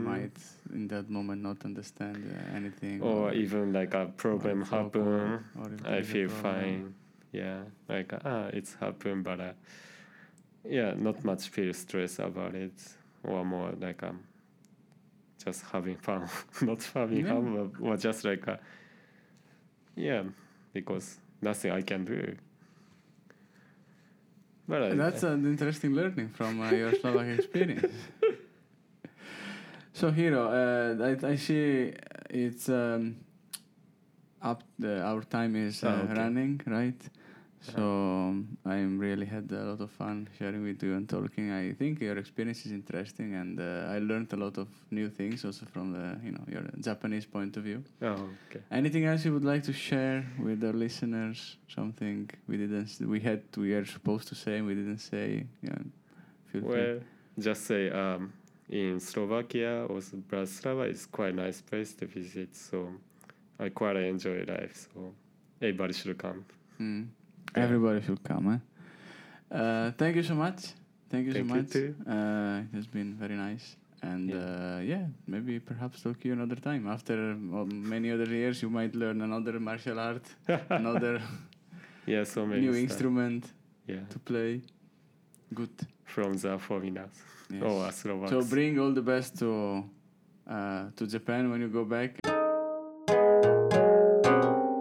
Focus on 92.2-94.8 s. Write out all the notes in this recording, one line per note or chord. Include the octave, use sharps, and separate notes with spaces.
D#4 A4
G#3 B3
A#2
F#3 G#3
B2 C4 C#4 G4 F#5 C6
A#4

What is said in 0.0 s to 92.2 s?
might in that moment not understand uh, anything. or even like a problem happen or if i feel problem. fine yeah like ah it's happened but uh, yeah not much feel stress about it or more like um just having fun not having Yeah. fun but, or just like a, yeah because nothing i can do but I, That's an interesting learning from uh, your Slovak experience. so, Hiro, uh, I, I see it's um, up. The, our time is uh, Ah, okay. running, right? So um, I'm really had a lot of fun sharing with you and talking. I think your experience is interesting, and uh, I learned a lot of new things also from the you know your Japanese point of view. oh okay Anything else you would like to share with our listeners? Something we didn't, we had, we are supposed to say, and we didn't say. Yeah, feel free. Well, just say um, in Slovakia or Bratislava is quite a nice place to visit. So I quite enjoy life. So everybody should come. Mm. Yeah. Everybody should come. Eh? Uh, thank you so much. Thank you Thank so you much. too. Uh, it has been very nice. And Yeah. uh, yeah, maybe perhaps talk to you another time. After well, many other years, you might learn another martial art, another Yeah, so many new stuff. instrument Yeah, to play. Good. from the foreigners. Yes. Oh, Slovaks. So bring all the best to uh, to Japan when you go back